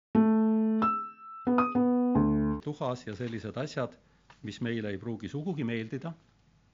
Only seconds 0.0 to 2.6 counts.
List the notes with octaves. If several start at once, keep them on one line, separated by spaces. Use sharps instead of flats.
A3
E6
B3
D#6
B3
D2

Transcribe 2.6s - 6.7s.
tuhas ja sellised asjad, mis meile ei pruugi sugugi meeldida,